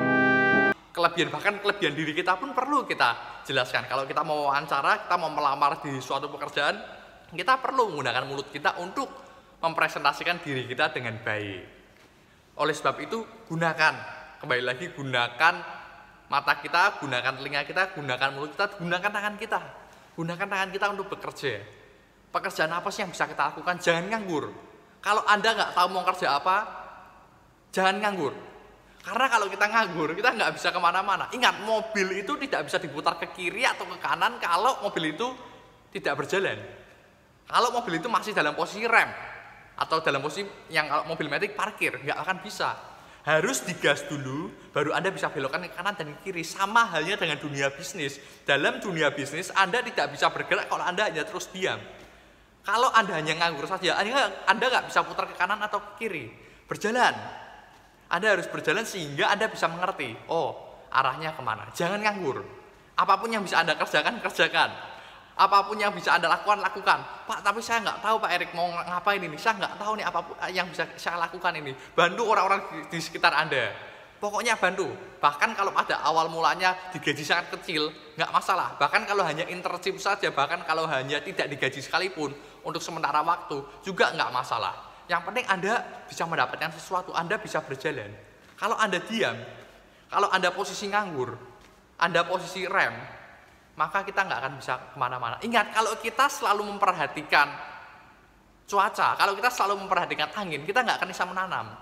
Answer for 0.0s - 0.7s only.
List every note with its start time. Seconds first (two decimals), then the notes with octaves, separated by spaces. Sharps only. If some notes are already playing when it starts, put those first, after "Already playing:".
Already playing: C3 E3 G#3 G4
0.53 E3 G#3 C#4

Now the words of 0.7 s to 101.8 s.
kelebihan bahkan kelebihan diri kita pun perlu kita jelaskan. Kalau kita mau wawancara, kita mau melamar di suatu pekerjaan, kita perlu menggunakan mulut kita untuk mempresentasikan diri kita dengan baik. Oleh sebab itu, gunakan kembali lagi gunakan mata kita, gunakan telinga kita, gunakan mulut kita, gunakan tangan kita. Gunakan tangan kita untuk bekerja. Pekerjaan apa sih yang bisa kita lakukan? Jangan nganggur. Kalau Anda nggak tahu mau kerja apa, jangan nganggur karena kalau kita nganggur, kita nggak bisa ke mana-mana. Ingat, mobil itu tidak bisa diputar ke kiri atau ke kanan kalau mobil itu tidak berjalan. Kalau mobil itu masih dalam posisi rem atau dalam posisi yang kalau mobil metik parkir, nggak akan bisa. Harus digas dulu, baru Anda bisa belokkan ke kanan dan ke kiri. Sama halnya dengan dunia bisnis. Dalam dunia bisnis, Anda tidak bisa bergerak kalau Anda hanya terus diam. Kalau Anda hanya nganggur saja, Anda nggak bisa putar ke kanan atau ke kiri. Berjalan, anda harus berjalan sehingga Anda bisa mengerti, oh arahnya ke mana. Jangan nganggur. Apa pun yang bisa Anda kerjakan, kerjakan. Apa pun yang bisa Anda lakukan, lakukan. Pak, tapi saya nggak tahu Pak Erik mau ngapain ini. Saya nggak tahu nih apa pun yang bisa saya lakukan ini. Bantu orang-orang di, sekitar Anda. Pokoknya bantu. Bahkan kalau pada awal mulanya digaji sangat kecil, nggak masalah. Bahkan kalau hanya internship saja, bahkan kalau hanya tidak digaji sekalipun untuk sementara waktu, juga nggak masalah yang penting Anda bisa mendapatkan sesuatu, Anda bisa berjalan. Kalau Anda diam, kalau Anda posisi nganggur, Anda posisi rem, maka kita nggak akan bisa ke mana-mana. Ingat, kalau kita selalu memperhatikan cuaca, kalau kita selalu memperhatikan angin, kita nggak akan bisa menanam.